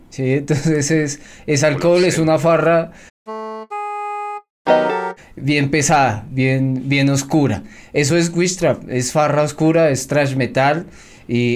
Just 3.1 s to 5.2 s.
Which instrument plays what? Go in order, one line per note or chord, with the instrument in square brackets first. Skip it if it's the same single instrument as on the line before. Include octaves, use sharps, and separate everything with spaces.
[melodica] A3
G#4
[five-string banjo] D#3 B3 D#5 [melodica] F#3 G4 A#4
[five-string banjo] A4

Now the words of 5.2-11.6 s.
bien pesada, bien, bien oscura. Eso es Witchtrap, es farra oscura, es trash metal y,